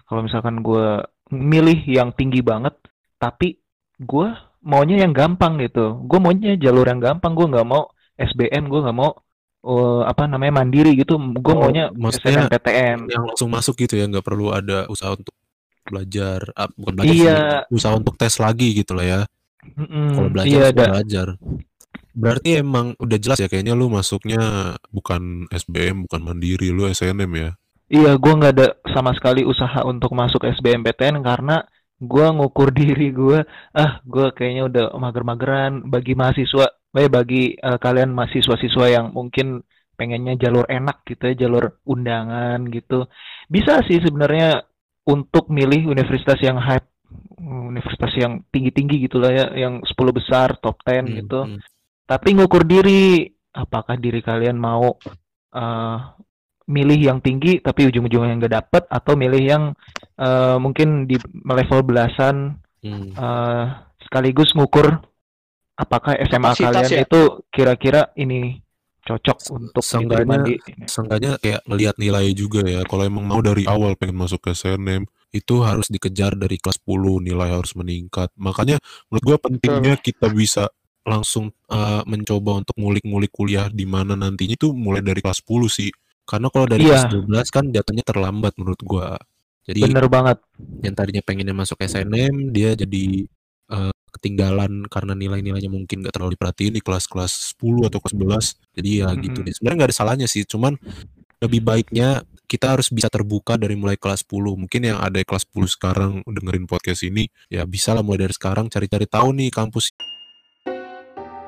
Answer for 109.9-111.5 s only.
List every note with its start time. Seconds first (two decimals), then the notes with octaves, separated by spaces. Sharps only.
110.00 F7
110.66 C4 F#4
111.17 E2 G4